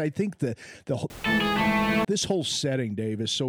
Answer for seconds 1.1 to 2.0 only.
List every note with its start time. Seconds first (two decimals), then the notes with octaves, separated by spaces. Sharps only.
1.25 G#1 G#2 E3 A4
1.41 G#4
1.57 G#1 G#2 E3 A3
1.88 E3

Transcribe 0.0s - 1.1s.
I think the the